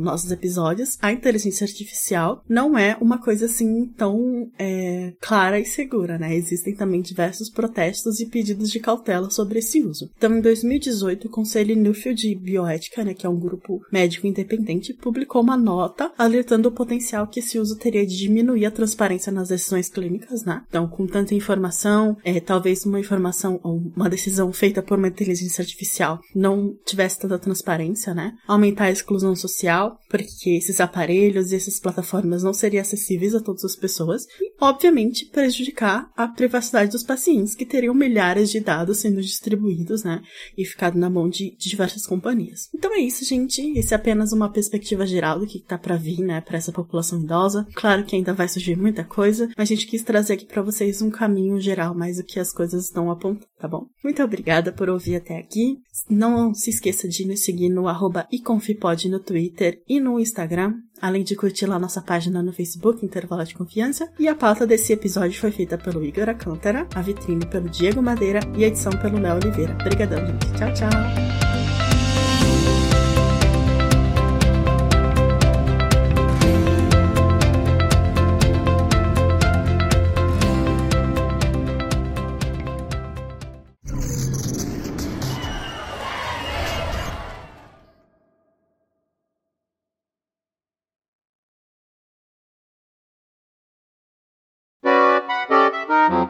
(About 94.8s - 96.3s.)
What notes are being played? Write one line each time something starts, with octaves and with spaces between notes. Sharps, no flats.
C#4 F#4 B4 D5
F#5 B5
C#4 G4 A4 D5 D#5
E5
D#4 A#4
F2 F3 F#3